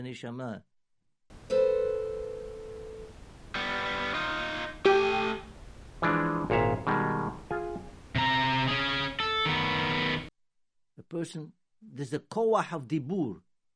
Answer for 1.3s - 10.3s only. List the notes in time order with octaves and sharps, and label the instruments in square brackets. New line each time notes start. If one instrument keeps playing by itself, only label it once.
[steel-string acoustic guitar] A4 B4 C5
[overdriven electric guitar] G3 B3
D#4 F4
[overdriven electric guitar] A3 G#5 [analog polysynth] G4
[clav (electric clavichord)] E3 F3 G#3 D4
G#1 A#2 C#5 E5 F5
B2 D#3 G3 G#3
F4 G#4 G#5
[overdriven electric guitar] C3 A#5
C#4 G#4
A4
D#3 B3